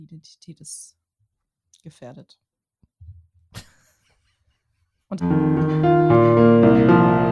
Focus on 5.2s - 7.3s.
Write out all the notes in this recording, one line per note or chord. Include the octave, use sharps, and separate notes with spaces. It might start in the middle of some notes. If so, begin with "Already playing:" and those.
Already playing: F2
D#3
D#3
F4
A#2
A#3
C2
F3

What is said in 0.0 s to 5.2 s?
Identität ist gefährdet. Und